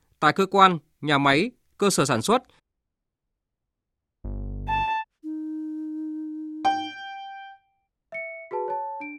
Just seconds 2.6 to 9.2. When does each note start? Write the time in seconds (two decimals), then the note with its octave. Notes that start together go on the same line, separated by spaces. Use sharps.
4.24 G1
4.68 A5
5.23 D#4
6.65 G5
8.12 E5 C#7
8.51 F#4 G#4 B4 A5
8.68 C#5 A5
9.00 D4 D7